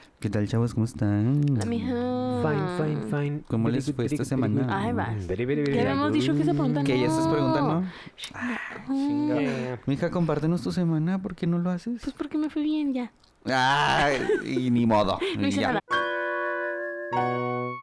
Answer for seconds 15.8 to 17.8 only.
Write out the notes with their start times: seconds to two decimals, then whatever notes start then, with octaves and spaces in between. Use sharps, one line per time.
15.91 F4 B4 D5 C#6 G6 G#6
17.13 B2 F#5 A#5 C#6